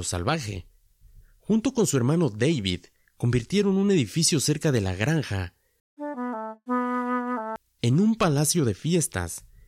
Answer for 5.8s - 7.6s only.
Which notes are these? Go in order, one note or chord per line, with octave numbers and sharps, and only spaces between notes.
D4
B3
A3
B3
A3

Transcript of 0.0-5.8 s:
salvaje. Junto con su hermano David, convirtieron un edificio cerca de la granja